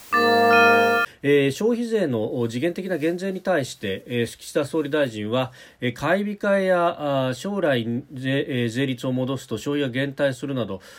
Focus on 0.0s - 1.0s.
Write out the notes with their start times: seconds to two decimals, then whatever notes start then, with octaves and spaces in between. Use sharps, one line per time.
0.13 G#2 A#3 D6 A6
0.51 F6 D#7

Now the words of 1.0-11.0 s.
えー、消費税の次元的な減税に対して、えー、岸田総理大臣は、えー、買い控えやあ将来税,、えー、税率を戻すと消費が減退するなど、